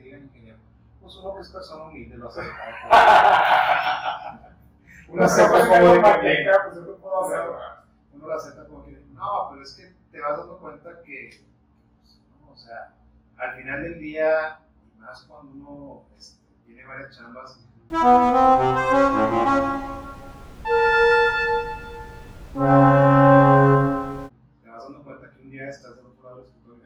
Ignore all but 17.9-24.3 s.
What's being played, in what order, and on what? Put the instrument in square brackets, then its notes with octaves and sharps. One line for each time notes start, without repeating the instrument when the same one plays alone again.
[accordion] E4
B3
B3
C4
C3
C5
C#4
A2
A#2
C#4
[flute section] A#4 [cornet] A5
[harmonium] C#3 [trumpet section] C4 [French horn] C#4